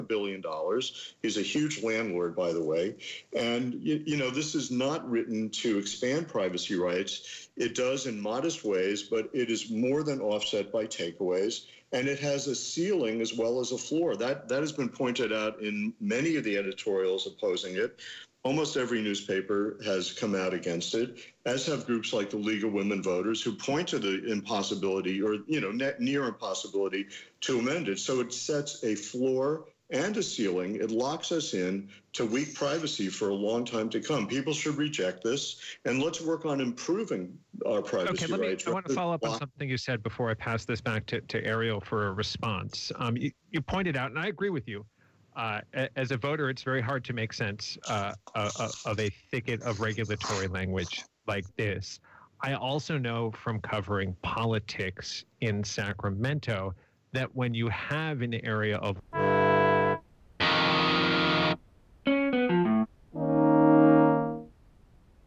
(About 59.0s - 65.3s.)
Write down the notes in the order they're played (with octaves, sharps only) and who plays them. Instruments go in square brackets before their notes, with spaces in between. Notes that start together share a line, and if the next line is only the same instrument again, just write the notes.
[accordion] G2 D3 [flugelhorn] E4
[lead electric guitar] F2 D#3
[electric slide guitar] C#4
B3
F3
A2
[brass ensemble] D#3 A#3 C#4 D#4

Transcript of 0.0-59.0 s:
billion dollars. He's a huge landlord, by the way. And you, you know, this is not written to expand privacy rights. It does in modest ways, but it is more than offset by takeaways. And it has a ceiling as well as a floor. That, that has been pointed out in many of the editorials opposing it. Almost every newspaper has come out against it, as have groups like the League of Women Voters, who point to the impossibility or, you know, near impossibility to amend it. So it sets a floor and a ceiling. It locks us in to weak privacy for a long time to come. People should reject this, and let's work on improving our privacy okay, let me, rights. I want to follow up on something you said before I pass this back to, to Ariel for a response. Um, you, you, pointed out, and I agree with you. Uh, as a voter, it's very hard to make sense uh, uh, uh, of a thicket of regulatory language like this. I also know from covering politics in Sacramento that when you have an area of